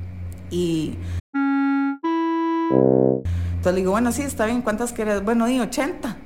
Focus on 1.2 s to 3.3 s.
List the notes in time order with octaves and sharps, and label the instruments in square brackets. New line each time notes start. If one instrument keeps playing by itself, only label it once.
[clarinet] C#4
E4
[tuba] C2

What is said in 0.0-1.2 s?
Y